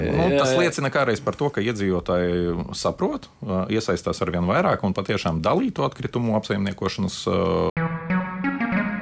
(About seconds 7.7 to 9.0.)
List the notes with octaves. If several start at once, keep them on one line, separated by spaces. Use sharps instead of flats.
E3
F#3
C#4
A#3
F#3
G#3